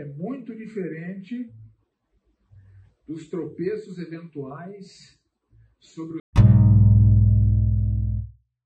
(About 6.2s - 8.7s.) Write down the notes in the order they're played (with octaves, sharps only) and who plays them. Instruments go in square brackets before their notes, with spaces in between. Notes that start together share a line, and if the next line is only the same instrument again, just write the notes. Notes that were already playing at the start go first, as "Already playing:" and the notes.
[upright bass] B1 G#2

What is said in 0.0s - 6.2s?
muito diferente dos tropeços eventuais sobre